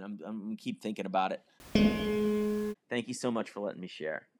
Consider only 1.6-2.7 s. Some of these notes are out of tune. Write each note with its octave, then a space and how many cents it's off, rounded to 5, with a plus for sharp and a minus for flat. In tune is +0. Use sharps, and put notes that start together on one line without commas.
G#3 +25